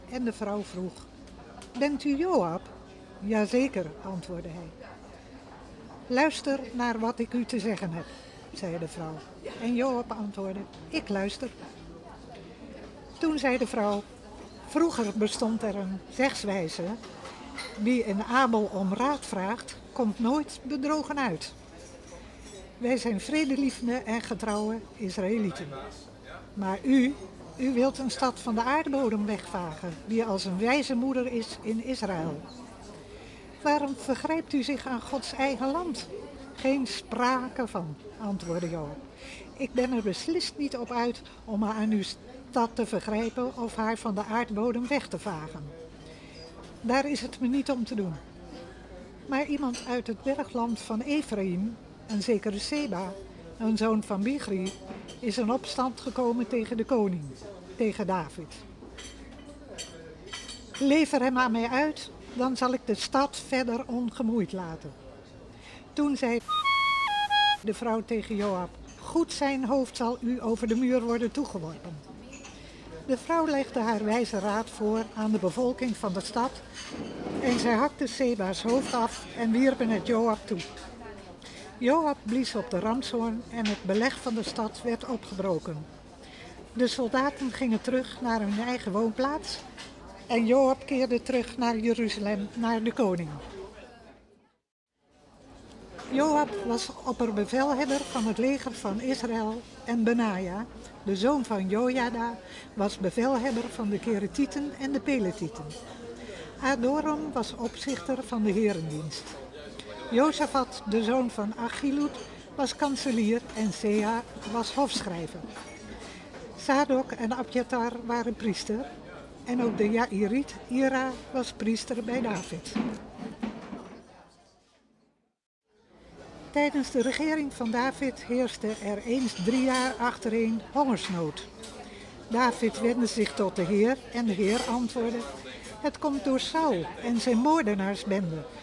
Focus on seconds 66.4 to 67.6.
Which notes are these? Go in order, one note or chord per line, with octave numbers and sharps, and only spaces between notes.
D#6
C#6
G#5
G#5